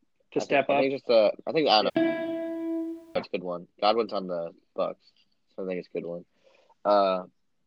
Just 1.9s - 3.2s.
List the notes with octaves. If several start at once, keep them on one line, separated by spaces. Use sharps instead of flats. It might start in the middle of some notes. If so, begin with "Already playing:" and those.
E4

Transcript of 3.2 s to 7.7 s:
Yeah. It's a good one. Godwin's on the Bucks, so I think it's a good one. Uh,